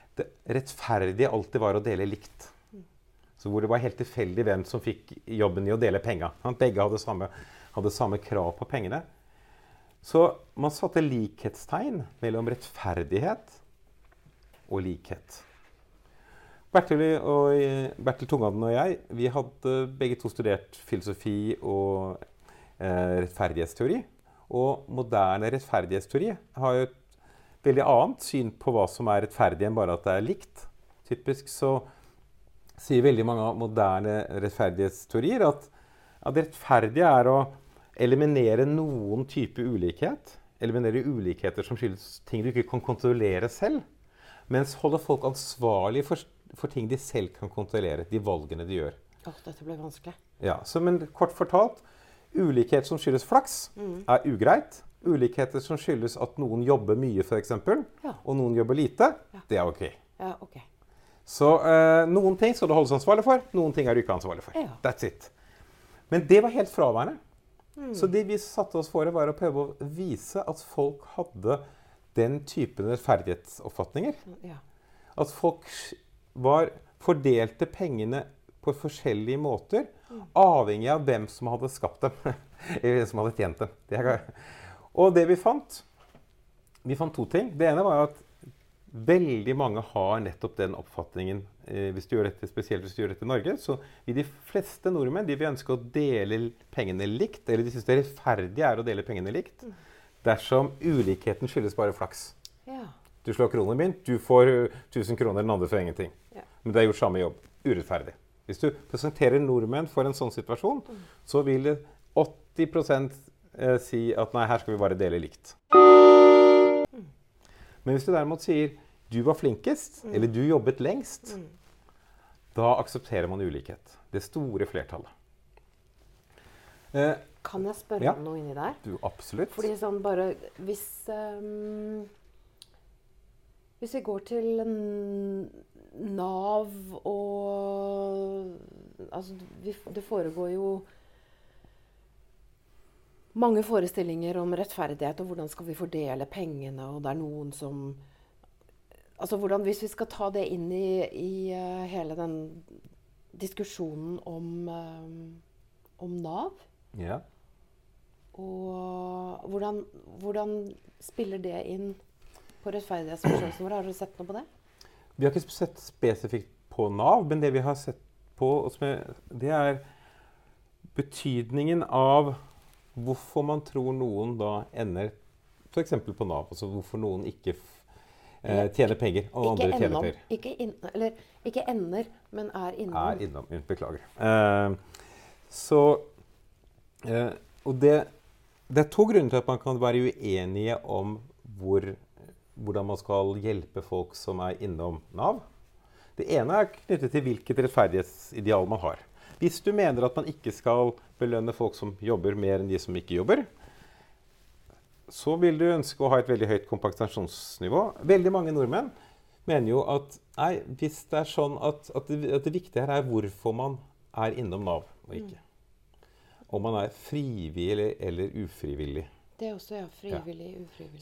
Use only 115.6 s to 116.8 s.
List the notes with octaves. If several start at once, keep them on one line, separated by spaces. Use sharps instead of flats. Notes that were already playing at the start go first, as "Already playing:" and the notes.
D4 F#4 A#4 D#6